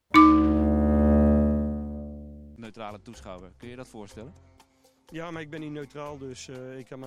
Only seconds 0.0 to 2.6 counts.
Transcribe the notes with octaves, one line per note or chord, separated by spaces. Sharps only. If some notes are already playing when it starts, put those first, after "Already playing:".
D2 D#4 D6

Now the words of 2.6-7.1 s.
neutrale toeschouwer. Kun je dat voorstellen? Ja, maar ik ben niet neutraal, dus eh, ik kan me